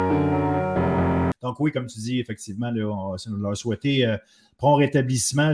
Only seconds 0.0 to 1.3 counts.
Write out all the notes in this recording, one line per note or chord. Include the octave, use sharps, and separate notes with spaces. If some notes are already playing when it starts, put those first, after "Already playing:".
Already playing: F#2 A#4
D3
F#3
F#3
F1
F2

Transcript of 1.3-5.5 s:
Donc oui, comme tu dis, effectivement, on, leur souhaiter prompt rétablissement.